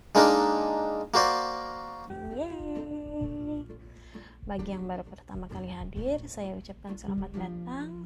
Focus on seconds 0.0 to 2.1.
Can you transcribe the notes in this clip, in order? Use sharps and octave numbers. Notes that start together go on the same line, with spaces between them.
G#3 A#3 D4 D#4 A#4
A#3 F#4 C5 D5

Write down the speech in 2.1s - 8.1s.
Yeay! Bagi yang baru pertama kali hadir, saya ucapkan selamat datang.